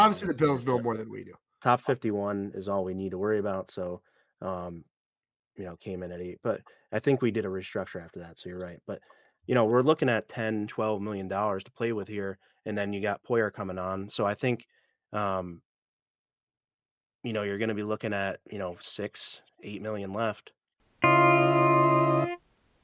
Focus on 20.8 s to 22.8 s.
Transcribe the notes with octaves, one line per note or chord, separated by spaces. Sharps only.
C#3 E4 F4 D#5